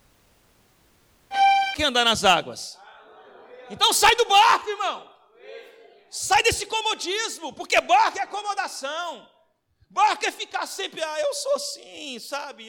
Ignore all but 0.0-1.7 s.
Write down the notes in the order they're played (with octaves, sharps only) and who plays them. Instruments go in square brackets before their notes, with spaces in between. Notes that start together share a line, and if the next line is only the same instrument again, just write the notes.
[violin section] G5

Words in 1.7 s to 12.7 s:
quer andar nas águas? Então sai do barco, irmão. Sai desse comodismo, porque barco é acomodação. Barco é ficar sempre, ah, eu sou assim, sabe?